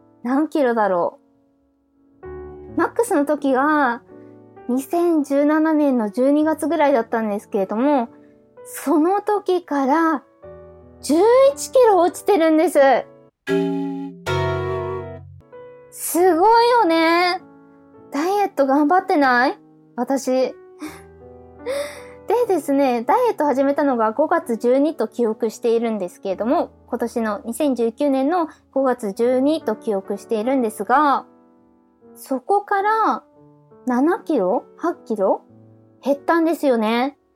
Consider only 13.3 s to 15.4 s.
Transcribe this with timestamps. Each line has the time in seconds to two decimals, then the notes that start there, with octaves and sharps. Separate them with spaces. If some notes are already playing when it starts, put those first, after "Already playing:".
13.47 F3 C#4 G4 G#6
14.27 F#2 C#3 B3 E4 F#4 A#4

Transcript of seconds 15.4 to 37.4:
すごいよね。ダイエット頑張ってない？私。でですね、ダイエット始めたのが5月12と記憶しているんですけれども、今年の2019年の5月12と記憶しているんですが、そこから 7キロ ?8 キロ？減ったんですよね。